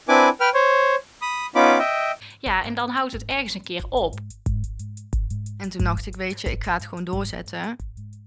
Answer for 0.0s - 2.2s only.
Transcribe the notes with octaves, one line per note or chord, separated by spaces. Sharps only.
C4 D4 E4 B4 G#5 D6
B4 G5 F6
C5 C#5
B5 D#6
B3 C#4 D#4 F4 B5 D6
D#5 E5 G5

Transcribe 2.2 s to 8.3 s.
Ja, en dan houdt het ergens een keer op. En toen dacht ik, weet je, ik ga het gewoon doorzetten.